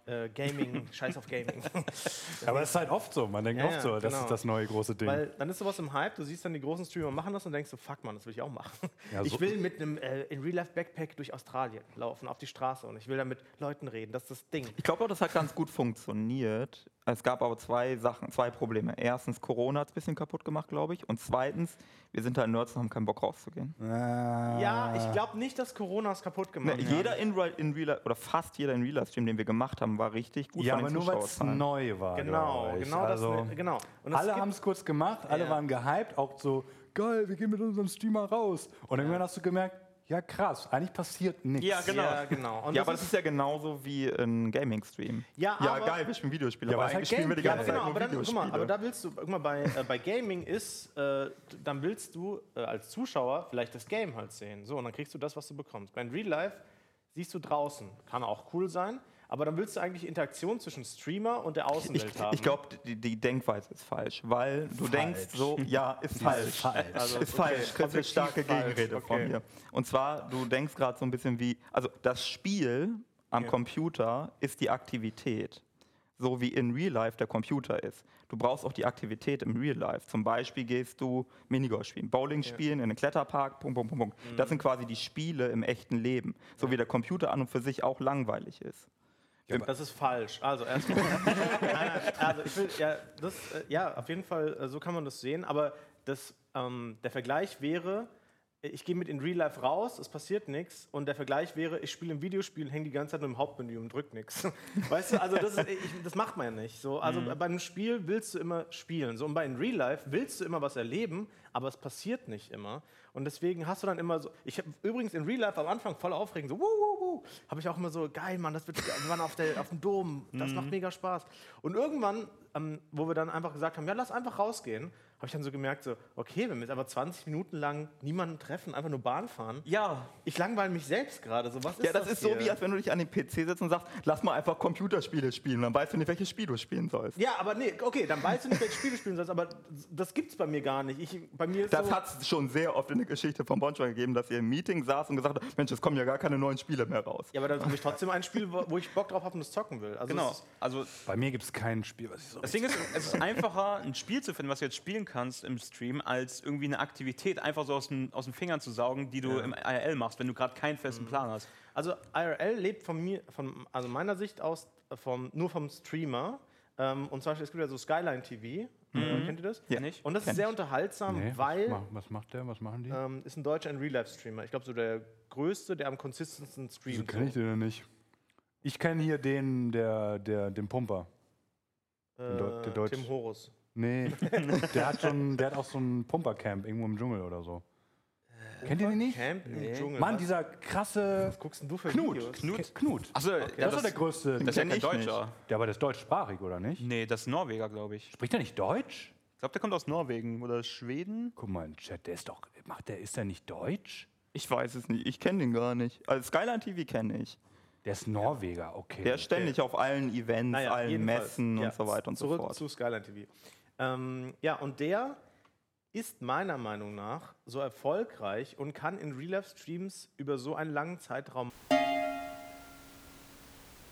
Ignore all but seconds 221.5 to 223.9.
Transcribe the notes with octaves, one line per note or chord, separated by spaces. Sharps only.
C#4 D#5 F5